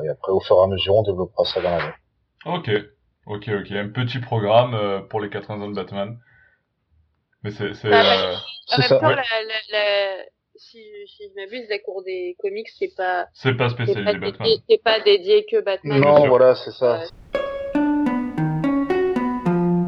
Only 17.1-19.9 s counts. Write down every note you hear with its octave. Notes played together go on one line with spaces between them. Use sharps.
C#5
D4
B3
D#3
C#4
F#4
B3
F3